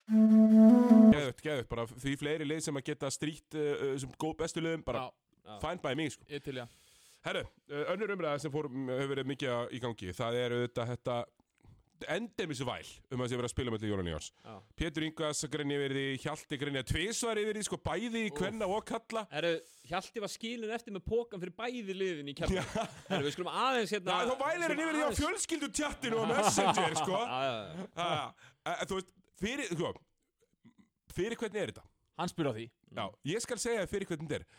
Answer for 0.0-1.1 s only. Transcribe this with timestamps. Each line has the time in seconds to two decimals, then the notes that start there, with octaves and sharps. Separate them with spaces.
0.09 A3
0.29 A3
0.49 A3
0.70 B3
0.90 A3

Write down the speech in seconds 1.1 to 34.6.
geðut, geðut, bara því fleiri lið sem að geta strýtt uh, sem góð bestu liðum, bara fine by me sko. ég til já Herru, uh, önnur umræða sem fór, hefur verið mikið í gangi það er auðvitað þetta endemis væl um að sé verið að spila með Jólan Jóns Já. Pétur Ingvars grenni verið í Hjalti grenni að tvisvar yfir því sko bæði í kvenna og kalla Herru, Hjalti var skilin eftir með pókan fyrir bæði liðin í kemna Herru, við skulum aðeins hérna Já, þá vælir hann yfir því á fjölskyldu tjattinu og messenger sko. Já, já, já. Ha, eh, Þú veist, fyrir, sko fyrir hvernig er þetta? Hann spyr á því. Já, ég skal segja þér fyrir hvernig þetta er.